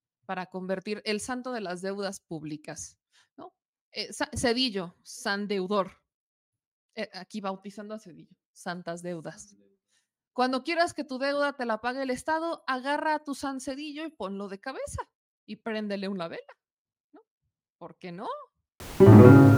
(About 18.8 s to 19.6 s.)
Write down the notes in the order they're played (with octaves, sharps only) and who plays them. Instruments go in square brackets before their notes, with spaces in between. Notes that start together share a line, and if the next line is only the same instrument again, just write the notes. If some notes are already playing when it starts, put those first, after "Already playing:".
[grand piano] G3
A2
G#2
B2
C#3